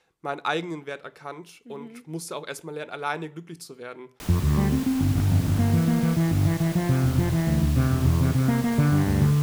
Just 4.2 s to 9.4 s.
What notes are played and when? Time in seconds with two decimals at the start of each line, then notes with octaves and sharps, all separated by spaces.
4.29 F2
4.42 D2
4.57 G3
4.72 C4
4.86 C4
5.01 G1
5.15 G1
5.30 F2
5.43 G1
5.58 A#3
5.73 E3
5.88 A#3
6.03 E3
6.17 E3
6.31 G1
6.45 E3
6.60 E3
6.75 F3
6.89 C3
7.03 E1
7.18 F3
7.32 E3
7.47 D2
7.61 D2
7.76 C3
7.90 E1
8.05 E2
8.20 C3
8.34 C3
8.48 A#3
8.64 A#3
8.78 D3
8.92 G2
9.07 D2
9.21 D3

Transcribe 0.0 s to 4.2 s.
meinen eigenen Wert erkannt Mhm. und musste auch erstmal lernen, alleine glücklich zu werden.